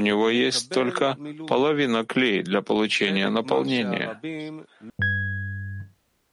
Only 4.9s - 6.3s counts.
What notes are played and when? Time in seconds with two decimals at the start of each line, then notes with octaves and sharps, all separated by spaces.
4.99 G2 G#6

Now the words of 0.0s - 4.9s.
него есть только половина клей для получения наполнения,